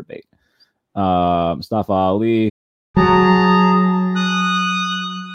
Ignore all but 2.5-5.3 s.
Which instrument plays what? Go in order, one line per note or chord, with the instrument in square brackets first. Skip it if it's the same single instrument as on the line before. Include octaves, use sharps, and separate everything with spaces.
[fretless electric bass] F#3 [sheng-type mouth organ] G#4 A5 A#5
[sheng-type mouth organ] D#6 F#6